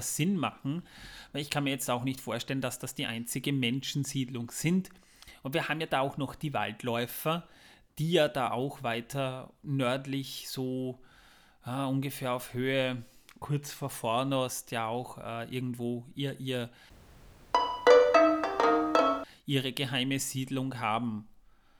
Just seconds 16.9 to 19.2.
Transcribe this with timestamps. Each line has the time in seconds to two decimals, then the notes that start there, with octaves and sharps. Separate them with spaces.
17.54 B5
17.87 B4 D5
18.14 D#4 E5
18.44 G4
18.60 D#3 A#3
18.95 C#4 E5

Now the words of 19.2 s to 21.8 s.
ihre geheime Siedlung haben.